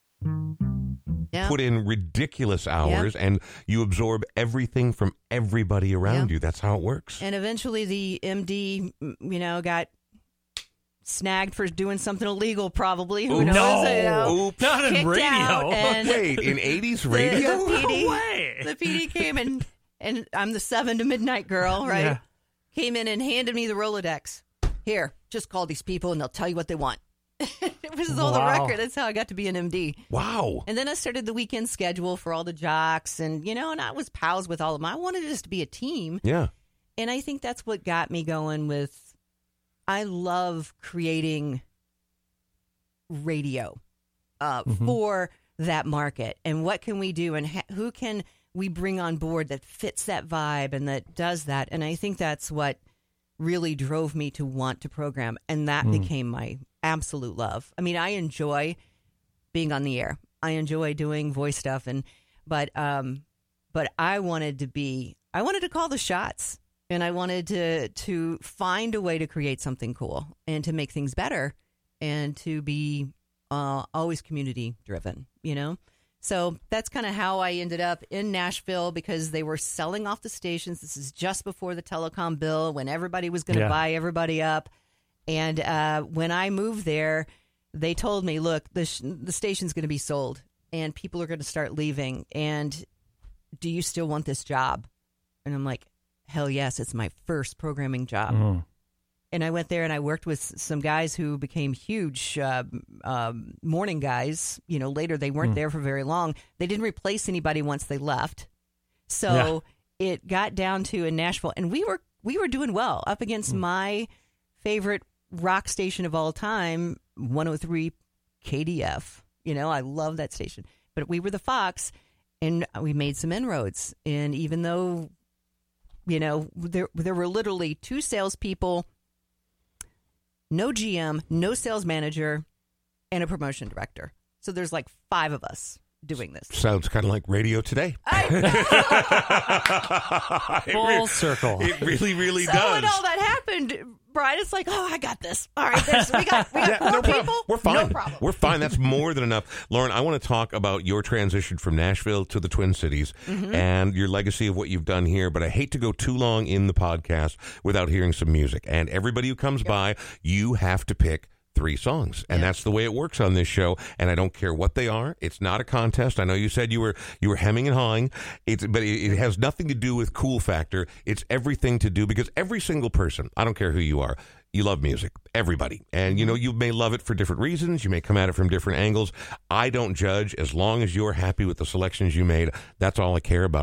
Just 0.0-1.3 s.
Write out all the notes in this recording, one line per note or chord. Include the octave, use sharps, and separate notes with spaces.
G2 D#3
C#2 C3 G3
F1 D#2 E3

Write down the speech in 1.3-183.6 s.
Yeah. put in ridiculous hours and you absorb everything from everybody around Yeah. you. That's how it works. And eventually the MD, you know, got snagged for doing something illegal, probably. Who Oops. knows? No. you know? Oops. Not in radio. Wait, in '80s radio? The, PD, way. the PD came and, and I'm the seven to midnight girl, right? Yeah. Came in and handed me the Rolodex. Here, just call these people and they'll tell you what they want. it was all the record. That's how I got to be an MD. Wow. And then I started the weekend schedule for all the jocks, and you know, and I was pals with all of them. I wanted us to be a team. Yeah. And I think that's what got me going with I love creating radio uh, for that market. And what can we do and ha- who can we bring on board that fits that vibe and that does that? And I think that's what really drove me to want to program. And that became my absolute love. I mean, I enjoy being on the air. I enjoy doing voice stuff and but um but I wanted to be I wanted to call the shots and I wanted to to find a way to create something cool and to make things better and to be uh, always community driven, you know. So that's kind of how I ended up in Nashville because they were selling off the stations. This is just before the telecom bill when everybody was going to Yeah. buy everybody up. And uh, when I moved there, they told me, "Look, the sh- the station's going to be sold, and people are going to start leaving. And do you still want this job?" And I'm like, hell yes, it's my first programming job. Mm. And I went there and I worked with some guys who became huge uh, um, morning guys. You know, later they weren't there for very long. They didn't replace anybody once they left. So it got down to in Nashville, and we were we were doing well up against my favorite rock station of all time, 103 KDF. You know, I love that station. But we were the Fox, and we made some inroads. And even though, you know, there there were literally two salespeople, no GM, no sales manager, and a promotion director. So there's like five of us doing this. Sounds kind of like radio today. It Full circle. It really, really so does. when all that happened, Brian, it's like, oh, I got this. All right, there's, we got we got Yeah, four no people. problem. We're fine. No problem. We're fine. That's more than enough. Lauren, I want to talk about your transition from Nashville to the Twin Cities Mm-hmm. and your legacy of what you've done here. But I hate to go too long in the podcast without hearing some music. And everybody who comes by, you have to pick three songs and that's the way it works on this show and i don't care what they are it's not a contest. I know you said you were you were hemming and hawing. It's but it, it has nothing to do with cool factor. It's everything to do because every single person i don't care who you are you love music everybody. And you know you may love it for different reasons. You may come at it from different angles. I don't judge. As long as you're happy with the selections you made that's all i care about